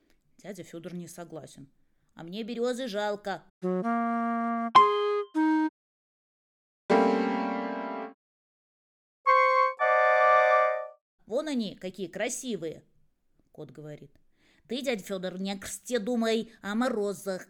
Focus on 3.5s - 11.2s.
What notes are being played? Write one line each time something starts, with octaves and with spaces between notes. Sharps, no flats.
F#3
A#3
G#4 C6
D#4
G3 A3 A#3 C4 C#4
C5 C6 C#6
C5 D5 D#5 F#5 A5 D6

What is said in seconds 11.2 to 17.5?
Вон они, какие красивые. Кот говорит. Ты, дядя Федор, не о крсте думай, а о морозах.